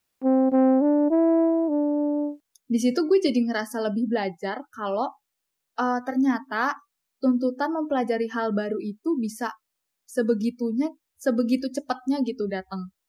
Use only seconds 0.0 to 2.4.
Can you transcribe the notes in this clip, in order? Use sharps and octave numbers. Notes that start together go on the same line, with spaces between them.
C4
C4
D4
E4
D4